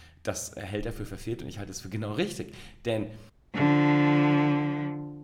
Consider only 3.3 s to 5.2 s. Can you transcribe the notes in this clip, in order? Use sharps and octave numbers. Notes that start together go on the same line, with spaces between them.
D3 F3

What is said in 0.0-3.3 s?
Das hält er für verfehlt und ich halte es für genau richtig. Denn